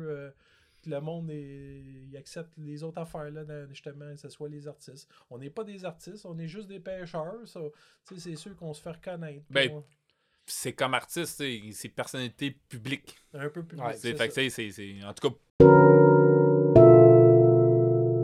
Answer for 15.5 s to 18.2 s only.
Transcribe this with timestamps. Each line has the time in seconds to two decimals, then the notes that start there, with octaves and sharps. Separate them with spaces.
15.60 D3 F3 C#4 F#4 A#4 B4
16.76 B2 F4 A4 E5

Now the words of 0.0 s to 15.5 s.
euh, le monde est, il accepte les autres affaires, là, dans- justement, que ce soit les artistes. On n'est pas des artistes, on est juste des pêcheurs. Tu sais, c'est sûr qu'on se fait reconnaître. Ben, C'est comme artiste, tu c'est personnalité publique. un peu plus. Ouais, C'est- c'est fait que, ça. tu sais, c'est- c'est- En tout cas,